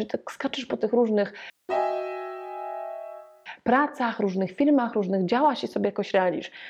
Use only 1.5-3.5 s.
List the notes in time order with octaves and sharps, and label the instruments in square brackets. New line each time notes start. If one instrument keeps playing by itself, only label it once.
[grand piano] F#4 D#5 E5 G5 G#5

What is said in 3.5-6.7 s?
pracach, różnych firmach, różnych działach i sobie jakoś radzisz.